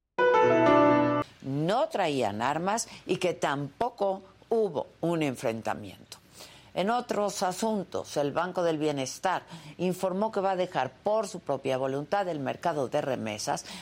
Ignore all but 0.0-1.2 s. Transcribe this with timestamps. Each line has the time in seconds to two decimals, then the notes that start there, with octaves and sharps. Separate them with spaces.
0.18 F#3 B4
0.34 A4
0.42 B2
0.50 E4
0.66 F#3 D4
0.89 B2